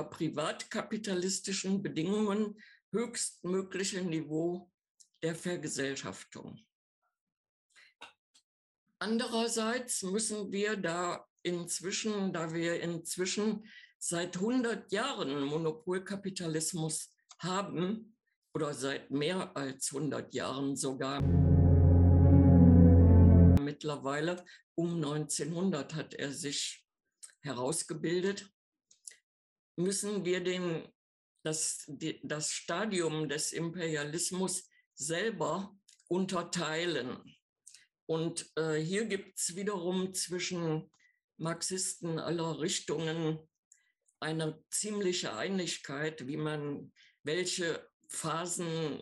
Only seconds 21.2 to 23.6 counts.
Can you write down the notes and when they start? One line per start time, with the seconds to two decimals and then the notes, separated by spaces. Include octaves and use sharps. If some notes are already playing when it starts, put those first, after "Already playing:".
Already playing: F1 F2 C#3
21.31 D3
21.61 D3
22.23 C#4
22.53 B3
22.99 A3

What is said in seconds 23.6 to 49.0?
mittlerweile, um 1900 hat er sich herausgebildet, müssen wir den, das, das Stadium des Imperialismus selber unterteilen. Und äh, hier gibt es wiederum zwischen Marxisten aller Richtungen eine ziemliche Einigkeit, wie man, welche Phasen